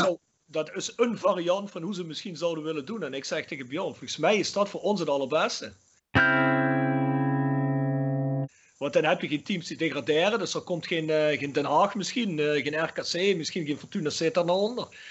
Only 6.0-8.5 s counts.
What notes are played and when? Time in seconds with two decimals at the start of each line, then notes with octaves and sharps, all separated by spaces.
6.15 C#3 C4 E4 F6 G6